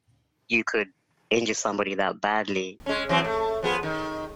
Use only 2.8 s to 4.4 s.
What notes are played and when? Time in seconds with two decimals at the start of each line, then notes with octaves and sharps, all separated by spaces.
2.86 G#3 C#4
3.09 E3 F#3 C4
3.24 A3
3.63 F3 B3 G#4
3.83 D#3